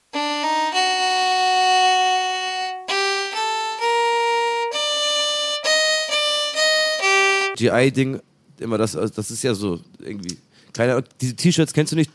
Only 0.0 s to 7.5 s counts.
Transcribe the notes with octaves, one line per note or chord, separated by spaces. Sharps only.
D4
D#4
F#4
G4
A4
A#4
D5
D#5
D5
D#5
G4